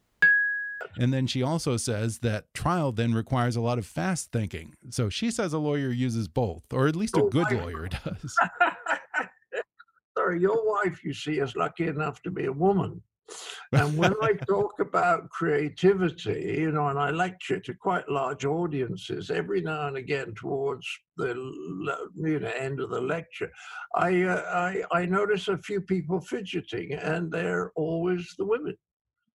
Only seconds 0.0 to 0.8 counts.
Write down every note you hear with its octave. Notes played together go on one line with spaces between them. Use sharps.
G#6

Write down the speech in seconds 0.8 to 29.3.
And then she also says that trial then requires a lot of fast thinking. So she says a lawyer uses both, or at least a good lawyer does. Your wife, you see, is lucky enough to be a woman. And when I talk about creativity, you know, and I lecture to quite large audiences every now and again towards the you know, end of the lecture, I, uh, I, I notice a few people fidgeting, and they're always the women.